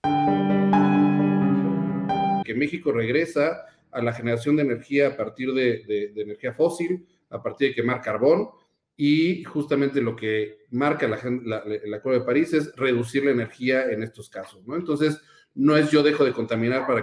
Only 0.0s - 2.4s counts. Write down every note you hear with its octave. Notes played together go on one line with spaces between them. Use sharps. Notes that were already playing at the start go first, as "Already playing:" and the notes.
D3 G5
G3
G3
D3 G#5
D3
G3
C#3
E3
C#3
G3 G5